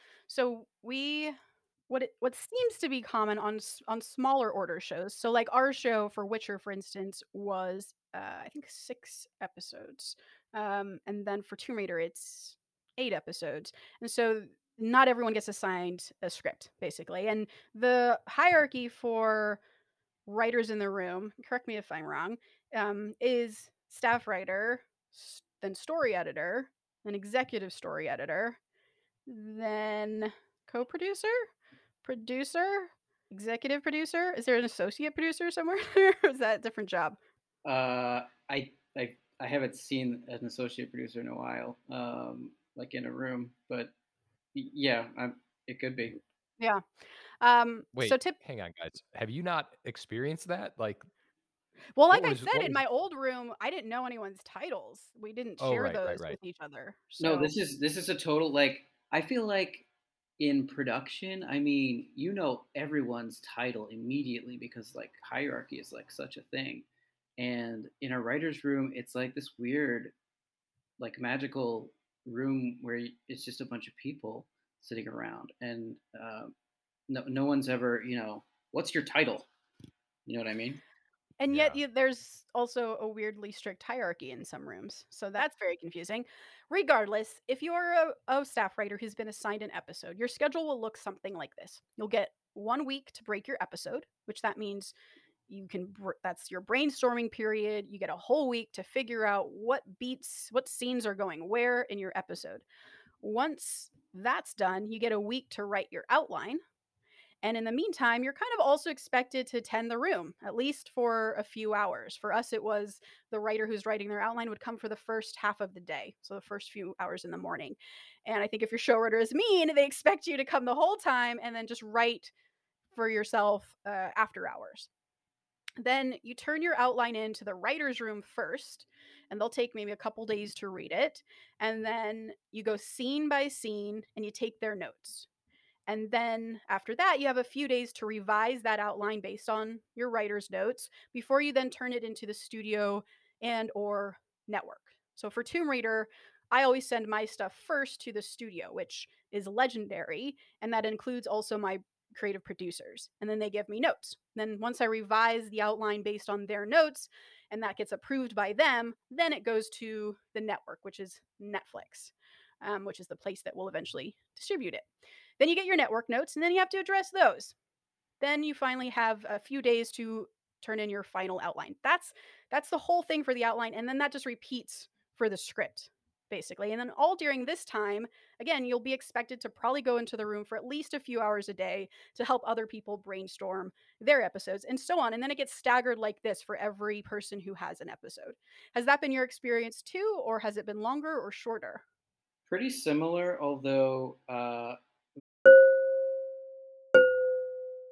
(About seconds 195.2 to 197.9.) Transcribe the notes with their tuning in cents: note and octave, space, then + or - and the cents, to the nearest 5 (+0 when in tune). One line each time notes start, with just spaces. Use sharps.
C5 +30
C5 -45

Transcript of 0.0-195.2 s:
so we what it, what seems to be common on on smaller order shows. So like our show for Witcher, for instance, was uh, I think six episodes, um, and then for Tomb Raider it's eight episodes, and so not everyone gets assigned a script basically, and the hierarchy for writers in the room. Correct me if I'm wrong. Um, is staff writer, then story editor, then executive story editor, then co-producer producer, executive producer? Is there an associate producer somewhere? or is that a different job? Uh, I, I I haven't seen an associate producer in a while, um, like in a room, but yeah, I'm, it could be. Yeah. Um, Wait, so tip. Hang on, guys. Have you not experienced that? Like, well, like was, I said, in was... my old room, I didn't know anyone's titles. We didn't oh, share oh, right, those right, right. with each other. So... No, this is this is a total like. I feel like in production, I mean, you know everyone's title immediately because like hierarchy is like such a thing. And in a writer's room, it's like this weird, like magical room where it's just a bunch of people sitting around, and uh, no, no one's ever, you know, what's your title? You know what I mean? And yet you, there's also a weirdly strict hierarchy in some rooms. So that's very confusing. Regardless, if you're a, a staff writer who's been assigned an episode, your schedule will look something like this. You'll get one week to break your episode, which that means you can that's your brainstorming period. You get a whole week to figure out what beats, what scenes are going where in your episode. Once that's done, you get a week to write your outline, and in the meantime, you're kind of also expected to tend the room, at least for a few hours. For us, it was the writer who's writing their outline would come for the first half of the day, so the first few hours in the morning. And I think if your showrunner is mean, they expect you to come the whole time and then just write for yourself uh, after hours. Then you turn your outline into the writer's room first, and they'll take maybe a couple days to read it. And then you go scene by scene and you take their notes. And then after that, you have a few days to revise that outline based on your writer's notes before you then turn it into the studio and or network. So for Tomb Raider, I always send my stuff first to the studio, which is legendary, and that includes also my creative producers. And then they give me notes. Then once I revise the outline based on their notes and that gets approved by them, then it goes to the network, which is Netflix um, which is the place that will eventually distribute it. Then you get your network notes, and then you have to address those. Then you finally have a few days to turn in your final outline. That's that's the whole thing for the outline, and then that just repeats for the script basically. And then all during this time, again, you'll be expected to probably go into the room for at least a few hours a day to help other people brainstorm their episodes and so on. And then it gets staggered like this for every person who has an episode. Has that been your experience too, or has it been longer or shorter? pretty similar, although uh,